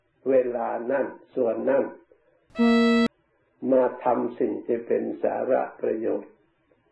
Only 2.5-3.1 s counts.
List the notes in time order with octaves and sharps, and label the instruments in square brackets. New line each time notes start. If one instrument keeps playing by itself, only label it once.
[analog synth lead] A#3 [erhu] E5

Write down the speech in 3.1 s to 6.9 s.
มาทำสิ่งที่เป็นสาระประโยชน์